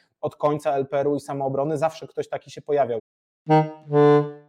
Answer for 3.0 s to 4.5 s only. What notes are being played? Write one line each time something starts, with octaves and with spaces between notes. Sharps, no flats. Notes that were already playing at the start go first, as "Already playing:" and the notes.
D#3
D3